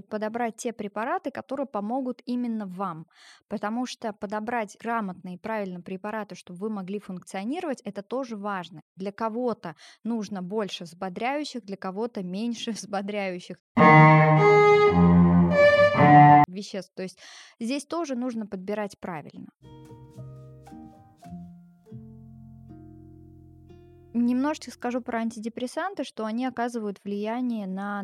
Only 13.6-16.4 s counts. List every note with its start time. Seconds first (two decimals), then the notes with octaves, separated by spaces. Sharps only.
13.77 D#3
14.38 G#4
14.91 F2
15.53 D5
15.95 D3